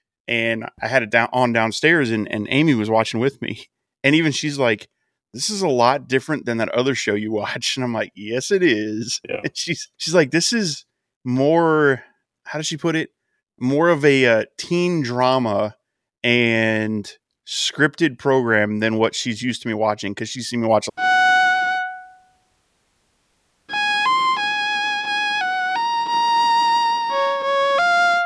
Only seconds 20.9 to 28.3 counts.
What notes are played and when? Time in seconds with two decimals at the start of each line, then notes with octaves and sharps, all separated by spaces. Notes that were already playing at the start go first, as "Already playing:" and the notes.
21.00 F#5
23.71 G#5
24.06 C6
24.40 G#5
25.08 G#5
25.41 F#5
25.75 A#5
26.10 A#5
27.11 C#5
27.45 C#5
27.79 F5